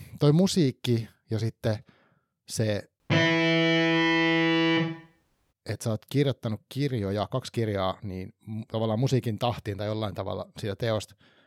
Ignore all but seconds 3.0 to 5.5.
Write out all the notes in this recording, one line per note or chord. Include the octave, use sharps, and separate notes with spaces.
E3 E4